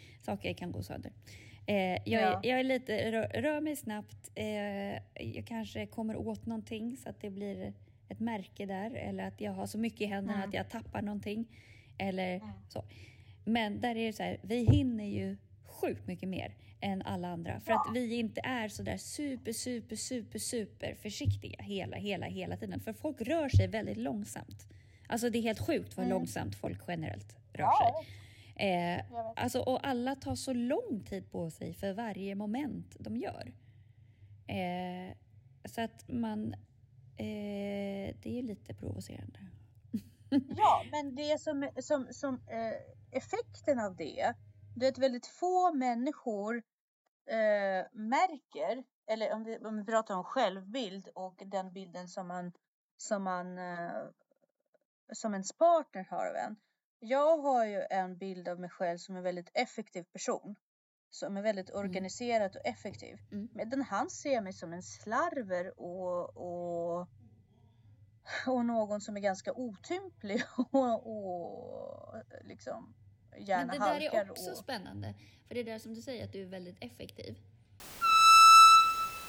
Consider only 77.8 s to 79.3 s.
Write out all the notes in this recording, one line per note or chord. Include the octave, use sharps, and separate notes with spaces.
E6